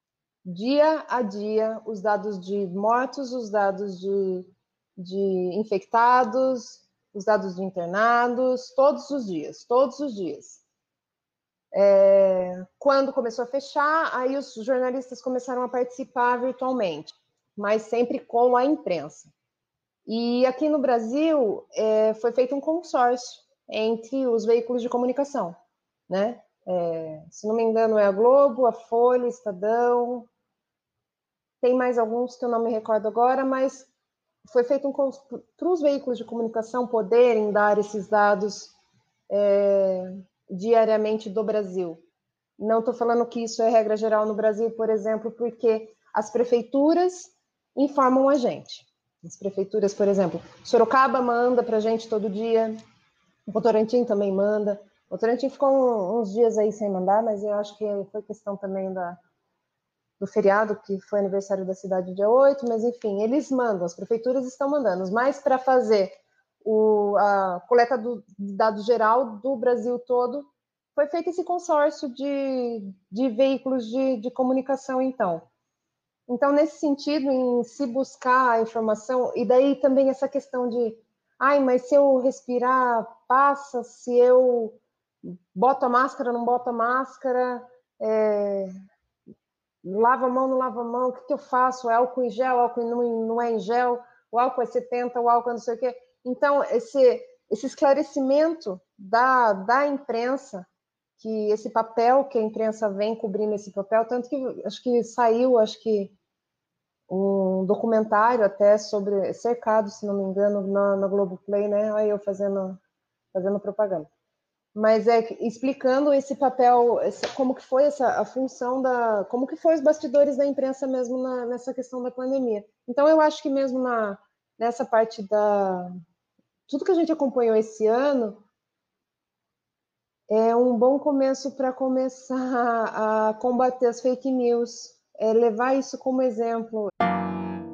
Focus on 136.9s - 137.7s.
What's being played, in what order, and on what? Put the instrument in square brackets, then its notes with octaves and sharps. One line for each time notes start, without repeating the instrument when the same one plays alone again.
[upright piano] F#2 [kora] E3 A#3 D4 [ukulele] F5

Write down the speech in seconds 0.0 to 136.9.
dia a dia, os dados de mortos, os dados de, de infectados, os dados de internados, todos os dias, todos os dias. É, quando começou a fechar, aí os jornalistas começaram a participar virtualmente mas sempre com a imprensa. E aqui no Brasil é, foi feito um consórcio entre os veículos de comunicação, né? É, se não me engano, é a Globo, a Folha, Estadão, tem mais alguns que eu não me recordo agora, mas foi feito um para os veículos de comunicação poderem dar esses dados é, diariamente do Brasil. Não estou falando que isso é regra geral no Brasil, por exemplo, porque as prefeituras informam a gente. As prefeituras, por exemplo, Sorocaba manda para a gente todo dia, o Votorantim também manda. O Votorantim ficou uns dias aí sem mandar, mas eu acho que foi questão também da, do feriado, que foi aniversário da cidade dia 8, mas enfim, eles mandam, as prefeituras estão mandando, mas para fazer o, a coleta do dado geral do Brasil todo, foi feito esse consórcio de, de veículos de, de comunicação, então. Então, nesse sentido, em se buscar a informação, e daí também essa questão de, ai, mas se eu respirar, passa, se eu boto a máscara, não boto a máscara, é, lava a mão, não lava a mão, o que, que eu faço? É álcool em gel, álcool não, não é em gel, o álcool é 70, o álcool é não sei o quê. Então, esse, esse esclarecimento da, da imprensa, que esse papel que a imprensa vem cobrindo esse papel, tanto que acho que saiu, acho que um documentário até sobre cercado, se não me engano, na, na Globoplay, né? Aí eu fazendo, fazendo propaganda. Mas é explicando esse papel, esse, como que foi essa a função da, como que foi os bastidores da imprensa mesmo na, nessa questão da pandemia. Então eu acho que mesmo na nessa parte da tudo que a gente acompanhou esse ano é um bom começo para começar a combater as fake news, é, levar isso como exemplo.